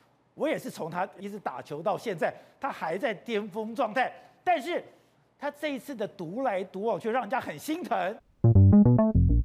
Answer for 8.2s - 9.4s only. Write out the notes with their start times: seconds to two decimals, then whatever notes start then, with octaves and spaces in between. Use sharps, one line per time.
8.44 A#2
8.55 G2
8.73 G#3
8.85 B2
8.98 A3
9.15 F1
9.29 A#1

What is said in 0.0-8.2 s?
我也是从他一直打球到现在，他还在巅峰状态，但是他这一次的独来独往却让人家很心疼。